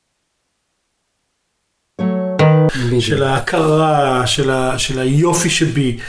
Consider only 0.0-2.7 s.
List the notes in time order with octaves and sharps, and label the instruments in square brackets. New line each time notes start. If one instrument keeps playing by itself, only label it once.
[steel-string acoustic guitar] F#3 A3 C#5
[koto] D#3 [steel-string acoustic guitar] D#4 B4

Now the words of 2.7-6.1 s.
בדיוק. של ההכרה, של, ה, של היופי שבי.